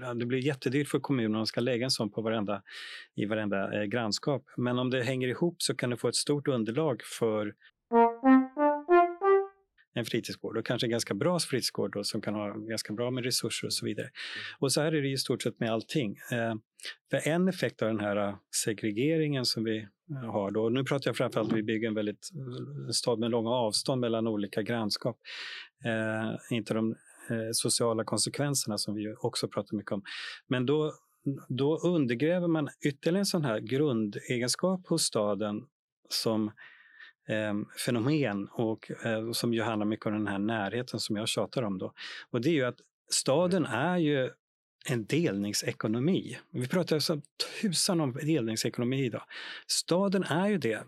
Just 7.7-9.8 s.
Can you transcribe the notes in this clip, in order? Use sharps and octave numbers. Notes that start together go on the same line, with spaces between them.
A#3
C4
D4
F4
G4